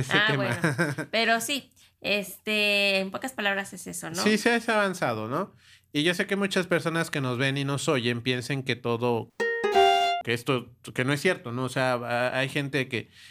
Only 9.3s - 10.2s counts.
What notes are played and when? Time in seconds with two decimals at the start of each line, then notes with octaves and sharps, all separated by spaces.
9.40 A#4
9.64 G#4
9.74 G4 F5